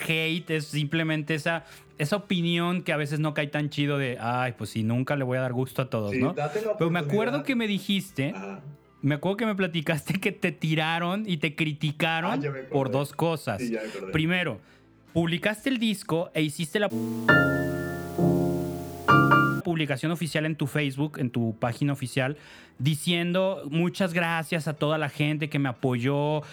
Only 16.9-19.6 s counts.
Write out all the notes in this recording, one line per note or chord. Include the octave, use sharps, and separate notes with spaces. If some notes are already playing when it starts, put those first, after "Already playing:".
Already playing: A#2 A3 E4
F2 C#3 F3 F6 A6
F2 C#3 F3
C#2 C#3 E3 D6 F6
D6 F6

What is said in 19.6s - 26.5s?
publicación oficial en tu Facebook, en tu página oficial, diciendo muchas gracias a toda la gente que me apoyó